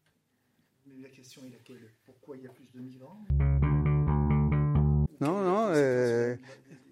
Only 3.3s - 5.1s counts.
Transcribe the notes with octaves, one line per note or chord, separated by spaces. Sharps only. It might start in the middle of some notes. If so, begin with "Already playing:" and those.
Already playing: C#2
C#3
D2 D3
D3
D2
D3
D3
D2